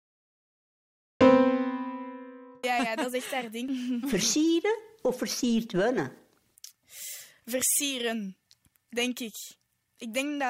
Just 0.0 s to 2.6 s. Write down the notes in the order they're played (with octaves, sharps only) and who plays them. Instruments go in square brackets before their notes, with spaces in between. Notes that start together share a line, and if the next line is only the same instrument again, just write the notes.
[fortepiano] B3 C4 C5